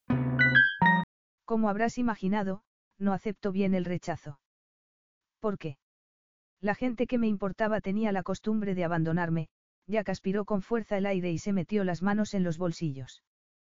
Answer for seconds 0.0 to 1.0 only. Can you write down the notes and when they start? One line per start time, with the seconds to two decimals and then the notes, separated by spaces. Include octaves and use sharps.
0.10 D2 C3 B3
0.39 F#6 B6
0.55 G6 G#6
0.82 F3 G3 A#5 A#6